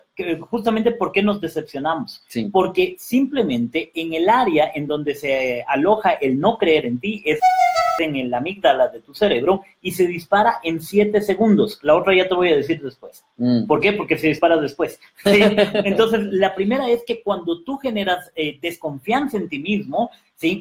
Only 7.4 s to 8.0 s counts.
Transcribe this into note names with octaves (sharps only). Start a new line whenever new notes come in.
F#5
F5
E5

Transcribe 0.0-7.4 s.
justamente por qué nos decepcionamos. Porque simplemente en el área en donde se aloja el no creer en ti es